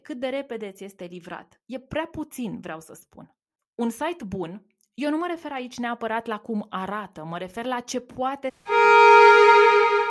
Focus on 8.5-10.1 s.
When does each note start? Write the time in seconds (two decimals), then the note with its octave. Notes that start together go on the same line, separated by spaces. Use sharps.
8.69 G#4 A#4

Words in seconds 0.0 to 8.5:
cât de repede ți este livrat. E prea puțin, vreau să spun. Un site bun, eu nu mă refer aici neapărat la cum arată, mă refer la ce poate